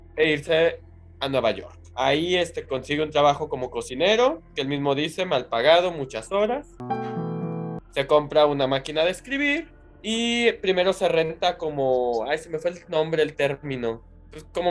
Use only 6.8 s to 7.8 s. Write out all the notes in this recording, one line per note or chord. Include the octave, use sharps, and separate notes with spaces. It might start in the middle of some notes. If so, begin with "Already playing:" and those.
Already playing: B2
A3 G5
E3
E3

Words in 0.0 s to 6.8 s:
e irse a Nueva York. Ahí este, consigue un trabajo como cocinero, que él mismo dice, mal pagado, muchas horas.